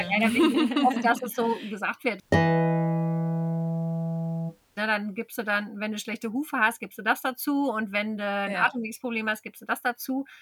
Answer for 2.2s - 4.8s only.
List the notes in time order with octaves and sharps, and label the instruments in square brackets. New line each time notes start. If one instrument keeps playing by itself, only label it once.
[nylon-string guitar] E3 D#5